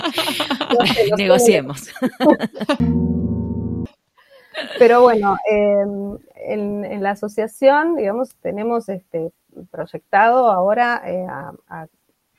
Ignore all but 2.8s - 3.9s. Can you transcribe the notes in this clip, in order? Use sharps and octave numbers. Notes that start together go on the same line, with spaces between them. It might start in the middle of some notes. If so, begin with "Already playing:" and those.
Already playing: E2 A#3
F#3
A2
A2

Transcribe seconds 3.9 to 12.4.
Pero bueno, em, en, en, la asociación, digamos, tenemos este, proyectado ahora eh, a,